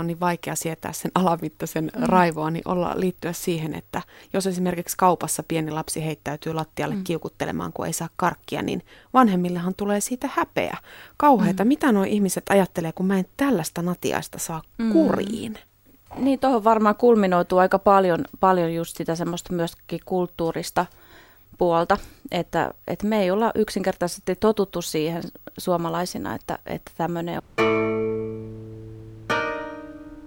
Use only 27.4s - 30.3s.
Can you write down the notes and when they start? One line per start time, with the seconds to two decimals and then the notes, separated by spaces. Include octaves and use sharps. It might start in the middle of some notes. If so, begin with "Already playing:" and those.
27.58 A2 A3 D5
29.30 D4 D#4 A#4 D#5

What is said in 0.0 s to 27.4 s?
on niin vaikea sietää sen alamittaisen mm. raivoa, niin olla liittyä siihen, että jos esimerkiksi kaupassa pieni lapsi heittäytyy lattialle mm. kiukuttelemaan, kun ei saa karkkia, niin vanhemmillehan tulee siitä häpeä. Kauheita, mm. mitä nuo ihmiset ajattelee, kun mä en tällaista natiaista saa mm. kuriin? Niin, tuohon varmaan kulminoituu aika paljon, paljon just sitä semmoista myöskin kulttuurista puolta, että, että me ei olla yksinkertaisesti totuttu siihen suomalaisina, että, että tämmöinen